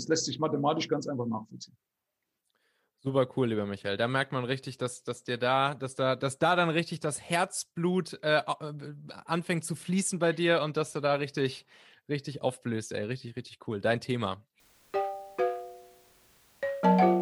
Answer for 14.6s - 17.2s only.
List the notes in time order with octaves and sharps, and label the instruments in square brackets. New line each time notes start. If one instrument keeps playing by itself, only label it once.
[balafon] G4 D5 G5
F#4 B4 F5
C#5
F#3 B3 A#4 D5 A5
F4 G4 C5 E5 F#5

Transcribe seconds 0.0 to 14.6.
Das lässt sich mathematisch ganz einfach nachvollziehen. Super cool, lieber Michael. Da merkt man richtig, dass, dass dir da, dass da, dass da dann richtig das Herzblut äh, äh, anfängt zu fließen bei dir und dass du da richtig, richtig aufblühst, ey. Richtig, richtig cool. Dein Thema.